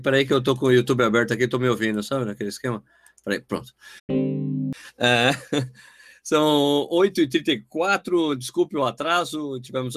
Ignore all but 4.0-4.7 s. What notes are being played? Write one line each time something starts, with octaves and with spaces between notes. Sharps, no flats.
D3 G3 C4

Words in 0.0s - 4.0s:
peraí que eu tô com o YouTube aberto aqui, tô me ouvindo, sabe, naquele esquema? Peraí, pronto.